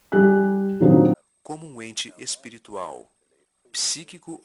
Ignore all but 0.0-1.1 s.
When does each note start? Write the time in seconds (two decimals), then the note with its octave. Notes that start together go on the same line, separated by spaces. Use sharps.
0.12 G3 G4 G#5 F#6
0.80 A#2 D#3 F#3 C4 D4 D#4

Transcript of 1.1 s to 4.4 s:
como um ente espiritual psíquico